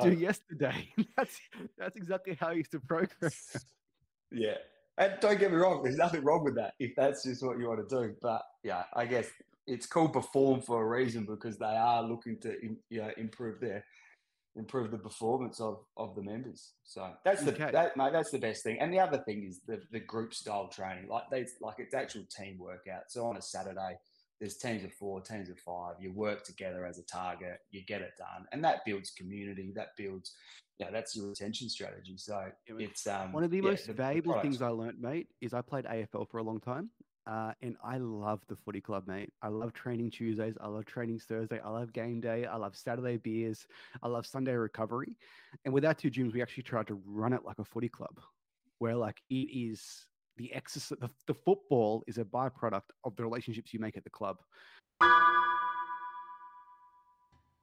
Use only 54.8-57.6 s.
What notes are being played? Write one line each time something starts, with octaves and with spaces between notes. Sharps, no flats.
B5 D6 F#6 G#6